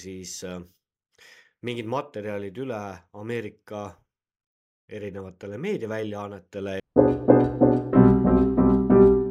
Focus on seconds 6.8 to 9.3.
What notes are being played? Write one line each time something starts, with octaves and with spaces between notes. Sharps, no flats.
B2 B3 D4 G#4 C5
B2 B3 D4 G#4 C5
B2 B3 D4 G#4 C5
B1 B2 G3 C4 G4
B1 B2 G3 C4 G4
B1 B2 G3 C4 G4
B1 B2 G3 C4 G4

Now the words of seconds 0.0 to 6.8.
siis mingid materjalid üle Ameerika erinevatele meediaväljaannetele